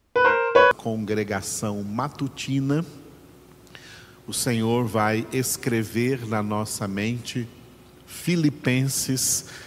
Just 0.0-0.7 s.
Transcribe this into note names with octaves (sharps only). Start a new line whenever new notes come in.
B4
A#4 C5
B4 C#5